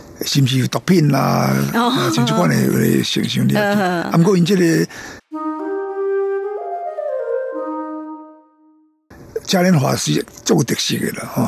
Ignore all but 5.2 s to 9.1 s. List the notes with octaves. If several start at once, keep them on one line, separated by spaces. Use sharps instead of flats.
D#4
G4
G4
G#4
F5
F5
D#5
D5
C5
A#4
C5
D#4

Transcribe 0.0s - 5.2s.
是毋是有毒品啦，哦啊像即款的的想象力。嗯嗯啊，毋过因即个